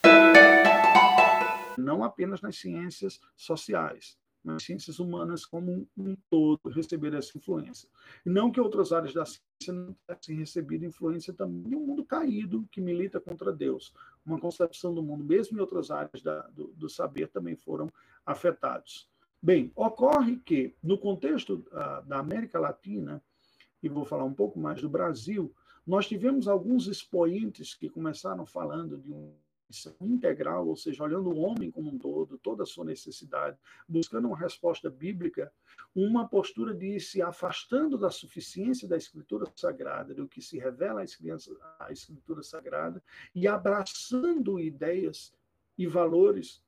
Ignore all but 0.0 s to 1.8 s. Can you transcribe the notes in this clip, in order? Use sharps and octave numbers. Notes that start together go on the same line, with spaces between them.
E4 A4 B4 E5
D5 F#5
E5 A5
A5
F#5 B5
E5 A5
B4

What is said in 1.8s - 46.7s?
não apenas nas ciências sociais, nas ciências humanas como um todo receber essa influência. Não que outras áreas da ciência não tivessem recebido influência também de um mundo caído que milita contra Deus. Uma concepção do mundo, mesmo em outras áreas da, do, do, saber, também foram afetados. Bem, ocorre que, no contexto uh, da América Latina, e vou falar um pouco mais do Brasil, nós tivemos alguns expoentes que começaram falando de um integral, ou seja, olhando o homem como um todo, toda a sua necessidade, buscando uma resposta bíblica, uma postura de se afastando da suficiência da Escritura Sagrada, do que se revela à Escritura Sagrada, e abraçando ideias e valores